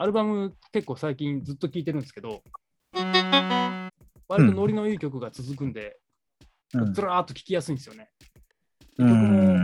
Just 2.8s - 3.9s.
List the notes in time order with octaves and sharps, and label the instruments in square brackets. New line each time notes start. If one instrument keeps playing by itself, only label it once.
[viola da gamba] F#3 [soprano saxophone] F#4
[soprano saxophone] F#4
C#4
B3